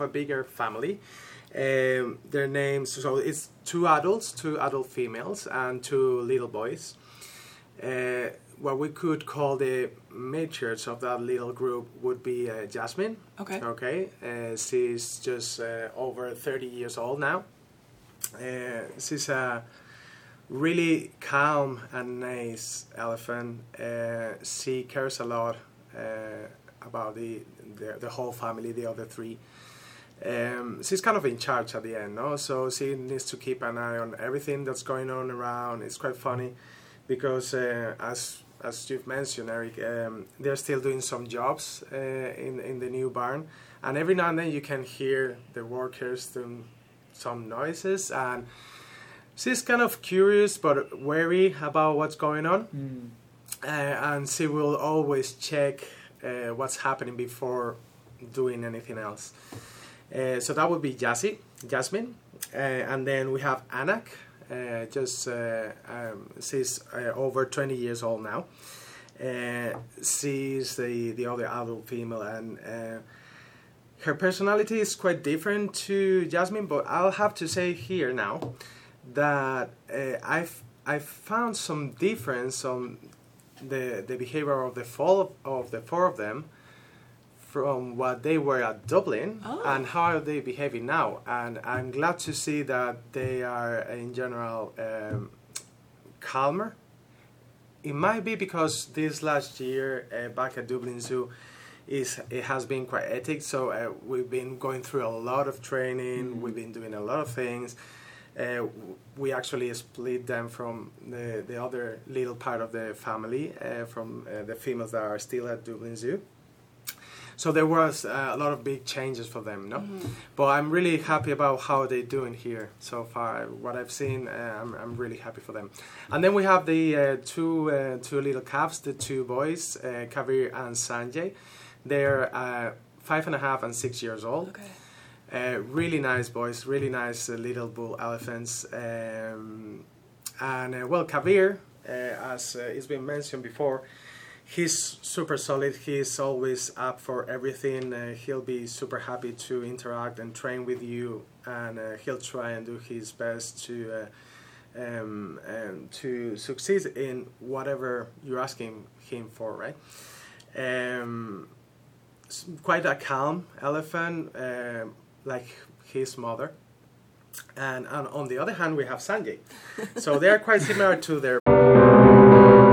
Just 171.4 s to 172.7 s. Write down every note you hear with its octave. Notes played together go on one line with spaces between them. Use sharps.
C2 B3 D4
B2 G#3 C4
G#3
C2 G3 B3
B2 G3 B3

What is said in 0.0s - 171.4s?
a bigger family. Um, their names, so it's two adults, two adult females, and two little boys. Uh, what we could call the matriarch of that little group would be uh, Jasmine. Okay. Okay, uh, she's just uh, over 30 years old now. Uh, she's a really calm and nice elephant. Uh, she cares a lot uh, about the, the the whole family, the other three. Um, she's kind of in charge at the end, no? So she needs to keep an eye on everything that's going on around. It's quite funny because, uh, as as you've mentioned, Eric, um, they're still doing some jobs uh, in in the new barn, and every now and then you can hear the workers doing some noises, and she's kind of curious but wary about what's going on, Hmm. uh, and she will always check uh, what's happening before doing anything else. Uh, so that would be Jassy, Jasmine, uh, and then we have Anak. Uh, just uh, um, she's uh, over 20 years old now. She's the the other adult female, and uh, her personality is quite different to Jasmine. But I'll have to say here now that uh, I've I've found some difference on the the behavior of the four of the four of them from what they were at Dublin Oh. and how are they behaving now. And I'm glad to see that they are in general um, calmer. It might be because this last year uh, back at Dublin Zoo is it has been quite hectic. So uh, we've been going through a lot of training. We've been doing a lot of things. Uh, we actually split them from the, the other little part of the family, uh, from uh, the females that are still at Dublin Zoo. So there was uh, a lot of big changes for them, no. But I'm really happy about how they're doing here so far. What I've seen, uh, I'm, I'm really happy for them. And then we have the uh, two uh, two little calves, the two boys, uh, Kabir and Sanjay. They're uh, five and a half and six years old. Okay. Uh, really nice boys, really nice uh, little bull elephants. Um, and uh, well, Kabir, uh, as uh, it's been mentioned before, he's super solid. He's always up for everything. Uh, he'll be super happy to interact and train with you, and uh, he'll try and do his best to uh, um, um, to succeed in whatever you're asking him for, right? Um, quite a calm elephant, um, like his mother. And, and on the other hand, we have Sanjay. So they are quite similar to their